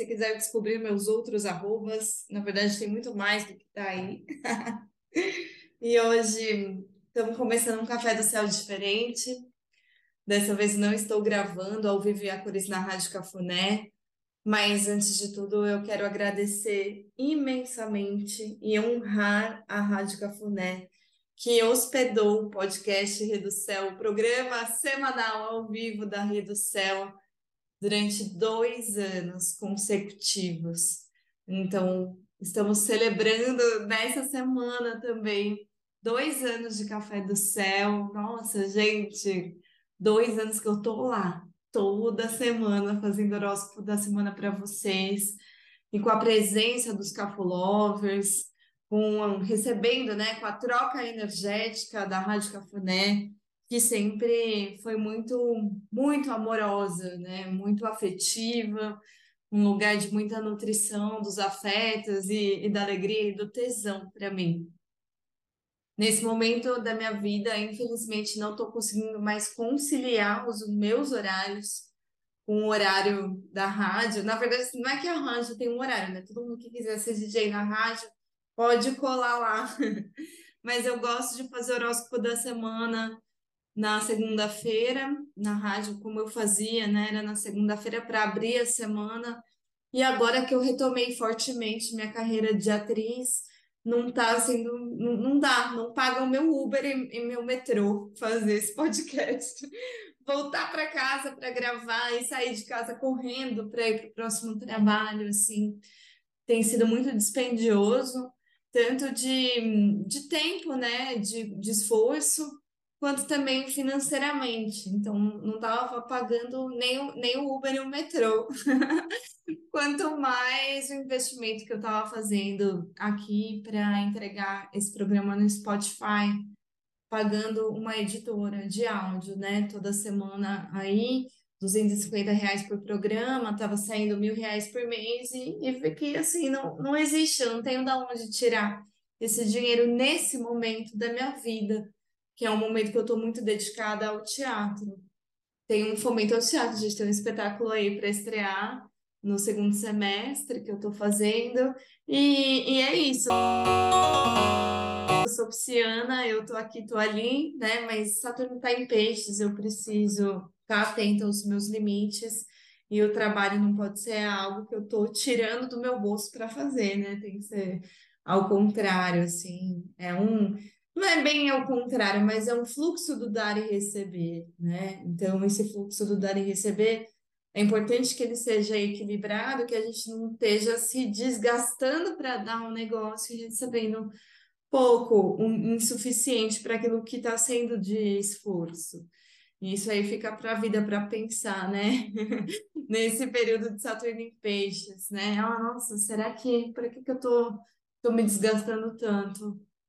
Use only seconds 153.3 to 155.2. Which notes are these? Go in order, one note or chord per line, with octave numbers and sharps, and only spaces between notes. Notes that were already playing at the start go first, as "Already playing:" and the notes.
Already playing: F#2 F#3 A#3
F#2 F#3
F#4
D#4
C#4
A#3
F#2 F#3 G#3
D#3 F#3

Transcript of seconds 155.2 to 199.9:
eu sou pisciana, eu estou aqui, estou ali, né? Mas Saturno está em peixes, eu preciso estar tá atenta aos meus limites. E o trabalho não pode ser algo que eu estou tirando do meu bolso para fazer, né? Tem que ser ao contrário, assim. É um. Não é bem ao contrário, mas é um fluxo do dar e receber, né? Então, esse fluxo do dar e receber é importante que ele seja equilibrado, que a gente não esteja se desgastando para dar um negócio e recebendo pouco, um, insuficiente para aquilo que está sendo de esforço. E isso aí fica para a vida para pensar, né? Nesse período de Saturno em Peixes, né? Ah, nossa, será que para que, que eu tô, tô me desgastando tanto